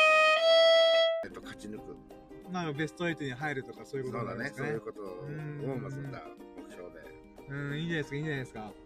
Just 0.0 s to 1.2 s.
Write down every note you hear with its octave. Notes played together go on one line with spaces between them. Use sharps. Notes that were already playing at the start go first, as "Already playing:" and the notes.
Already playing: D#5
E5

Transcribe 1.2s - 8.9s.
えっと、勝ち抜く。まあ、ベスト8に入るとかそういうことそうだね。そういうことをうんまずだ、目標で、うん、いいんじゃないですか、いいんじゃないですか。